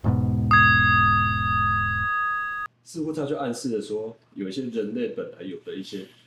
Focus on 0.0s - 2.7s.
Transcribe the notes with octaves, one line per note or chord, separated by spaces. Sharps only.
E1 G#2 B2
D#6 G#6